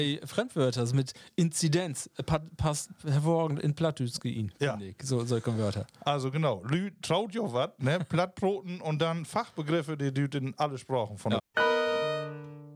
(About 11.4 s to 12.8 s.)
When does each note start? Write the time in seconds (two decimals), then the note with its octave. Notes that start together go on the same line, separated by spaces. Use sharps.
11.57 B3 A#4 D#5 B5 F#6
11.99 D3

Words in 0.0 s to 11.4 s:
die Fremdwörter so mit Inzidenz äh, pa- passt hervorragend in Plattdeutsch gehen. Ja. Ich. So, solche Wörter. Also genau, Lü traut ja was, ne? Plattbroten und dann Fachbegriffe, die die in alle Sprachen von Ja.